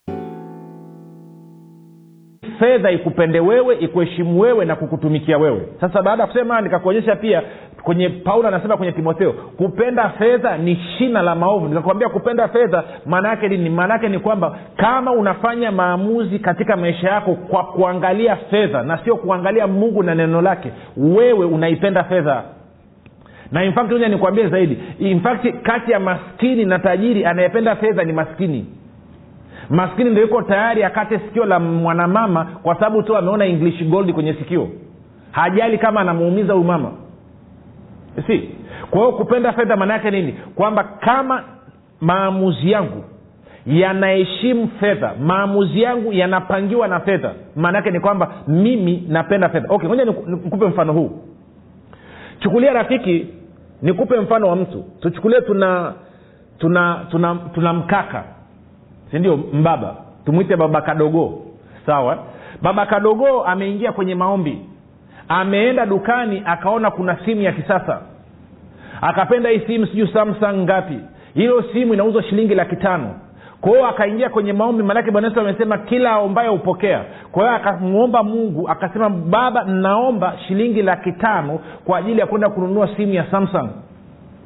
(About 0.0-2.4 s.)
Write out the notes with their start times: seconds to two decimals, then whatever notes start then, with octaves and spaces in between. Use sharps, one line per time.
0.07 E3 A3 C4 C#4 F#4 G4